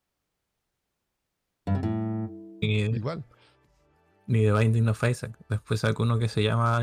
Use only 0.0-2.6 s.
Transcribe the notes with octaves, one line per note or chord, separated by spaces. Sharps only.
G2
C3
A2